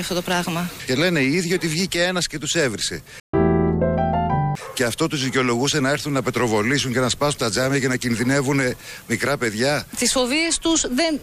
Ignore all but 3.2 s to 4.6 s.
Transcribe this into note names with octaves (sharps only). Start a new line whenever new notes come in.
E1 E2 B2 A3 E4 G4
C5 E5
E5 G5
F5 A5
G1 D3 G5 B5